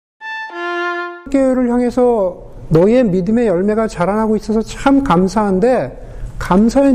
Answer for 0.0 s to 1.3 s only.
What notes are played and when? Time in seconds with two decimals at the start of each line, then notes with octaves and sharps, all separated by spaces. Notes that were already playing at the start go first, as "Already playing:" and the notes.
0.22 A5
0.52 F4